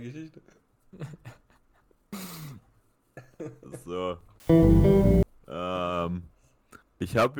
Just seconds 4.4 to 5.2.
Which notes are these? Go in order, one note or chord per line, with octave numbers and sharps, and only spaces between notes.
E3
G1
G3
A#1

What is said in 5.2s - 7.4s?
Ähm, ich habe